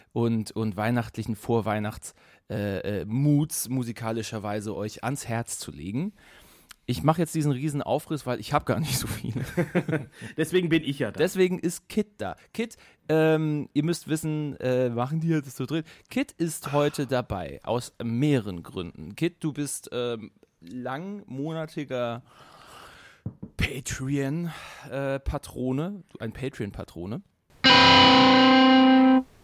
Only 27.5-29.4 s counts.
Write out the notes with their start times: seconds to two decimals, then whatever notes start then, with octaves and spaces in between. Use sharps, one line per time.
27.65 C4 B4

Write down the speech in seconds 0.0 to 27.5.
und, und weihnachtlichen Vorweihnachts äh, äh, musikalischerweise euch ans Herz zu legen. Ich mache jetzt diesen riesen Aufriss, weil ich habe gar nicht so viele. Deswegen bin ich ja da. Deswegen ist Kit da. Kit, ähm, ihr müsst wissen, äh, machen die jetzt so drin. Kit ist heute dabei, aus mehreren Gründen. Kit, du bist ähm, langmonatiger Patreon-Patrone, ein Patreon-Patrone.